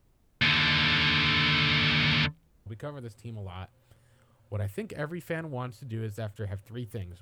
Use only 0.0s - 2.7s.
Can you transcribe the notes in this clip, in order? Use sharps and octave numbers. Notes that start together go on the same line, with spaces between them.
D#2 D3